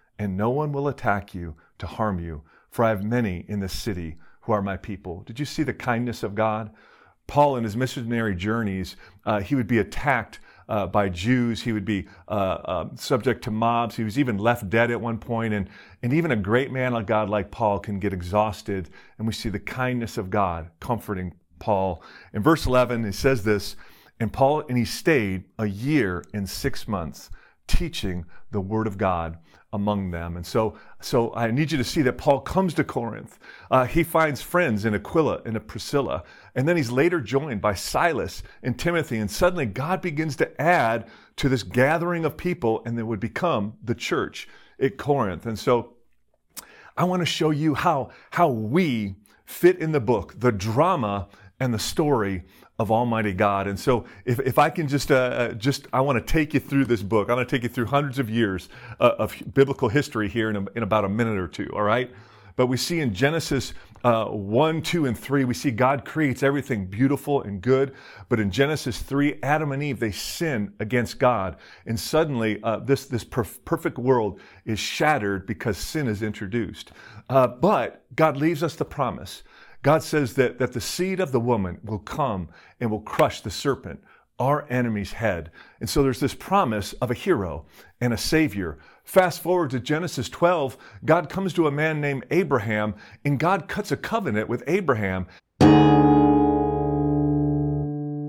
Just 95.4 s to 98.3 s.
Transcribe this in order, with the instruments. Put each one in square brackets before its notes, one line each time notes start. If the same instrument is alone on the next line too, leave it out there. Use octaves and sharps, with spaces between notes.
[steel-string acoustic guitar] D2 G#4 [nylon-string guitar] D3 D#4